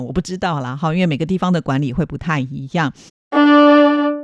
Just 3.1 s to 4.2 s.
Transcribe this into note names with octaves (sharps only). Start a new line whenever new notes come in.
D4 D5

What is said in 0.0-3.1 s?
我不知道啦哈，因为每个地方的管理会不太一样。